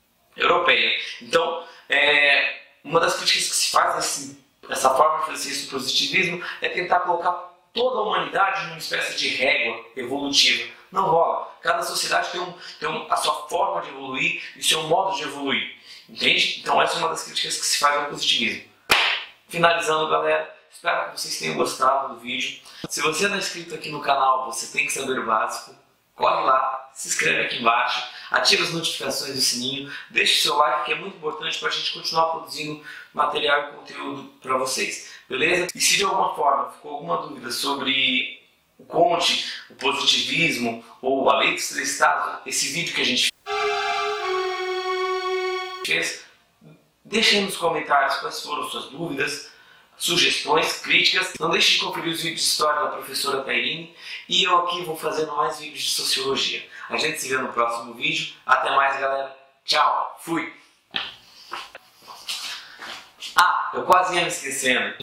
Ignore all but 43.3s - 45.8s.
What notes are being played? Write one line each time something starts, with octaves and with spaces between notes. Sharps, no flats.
G#4 F5 G5 D6 E6
F#4 C#6